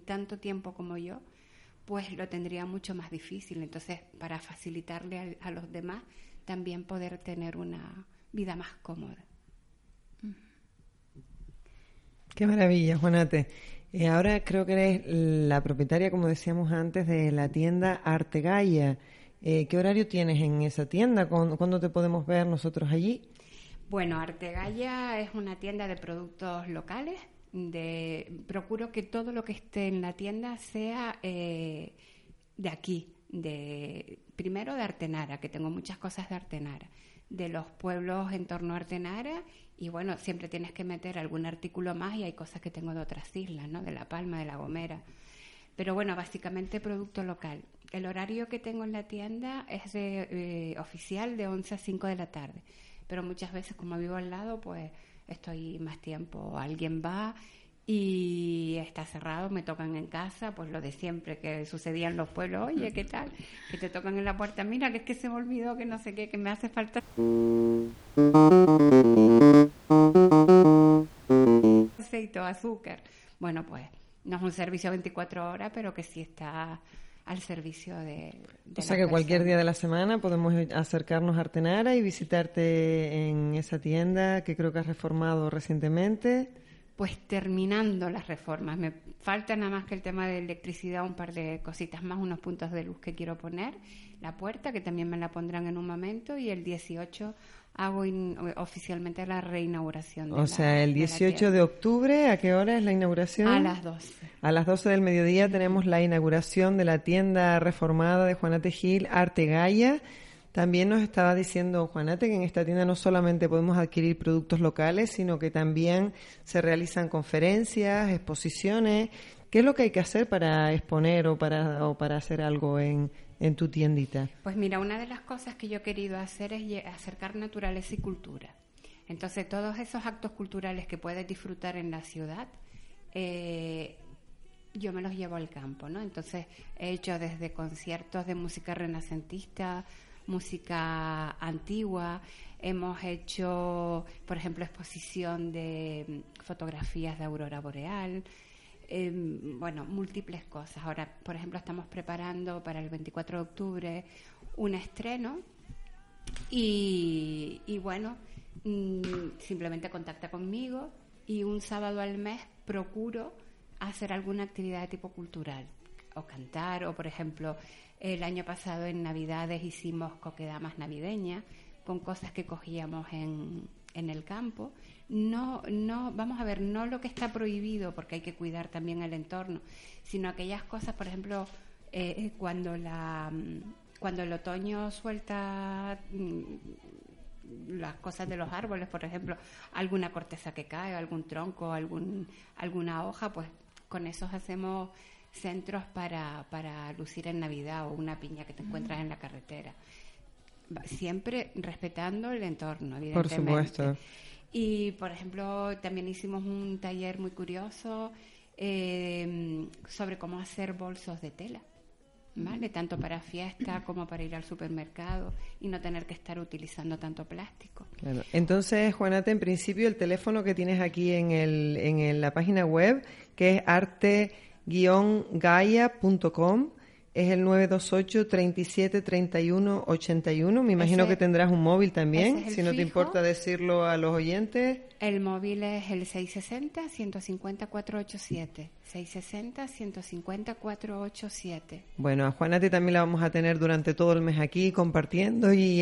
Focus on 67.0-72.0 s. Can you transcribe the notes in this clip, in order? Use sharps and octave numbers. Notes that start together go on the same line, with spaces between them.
A#2
D3
D#3
F#3
D#3
D3
C3
A#2
A2
A#2
D3
D3
D#3
F#3
D#3
F#3
D#3
C3
A#2
A2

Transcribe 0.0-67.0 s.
tanto tiempo como yo, pues lo tendría mucho más difícil. Entonces, para facilitarle a, los demás, también poder tener una vida más cómoda. Qué maravilla, Juanate. Eh, ahora creo que eres la propietaria, como decíamos antes, de la tienda Artegaya. Eh, ¿Qué horario tienes en esa tienda? ¿Cuándo, cuándo te podemos ver nosotros allí? Bueno, Artegaya es una tienda de productos locales. De, procuro que todo lo que esté en la tienda sea eh, de aquí, de primero de Artenara, que tengo muchas cosas de Artenara, de los pueblos en torno a Artenara y bueno, siempre tienes que meter algún artículo más y hay cosas que tengo de otras islas, ¿no? De La Palma, de La Gomera. Pero bueno, básicamente producto local. El horario que tengo en la tienda es de, eh, oficial de 11 a 5 de la tarde. Pero muchas veces, como vivo al lado, pues estoy más tiempo. Alguien va y está cerrado, me tocan en casa, pues lo de siempre que sucedía en los pueblos. Oye, ¿qué tal? Que te tocan en la puerta. Mira, que es que se me olvidó que no sé qué, que me hace falta